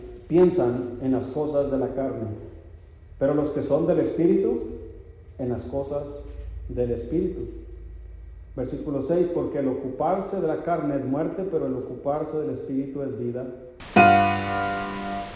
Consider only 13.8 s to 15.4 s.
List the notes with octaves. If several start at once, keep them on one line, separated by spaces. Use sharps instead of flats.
G2 F4 F#5 D#7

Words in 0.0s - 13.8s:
piensan en las cosas de la carne, pero los que son del Espíritu, en las cosas del Espíritu. Versículo 6, porque el ocuparse de la carne es muerte, pero el ocuparse del Espíritu es vida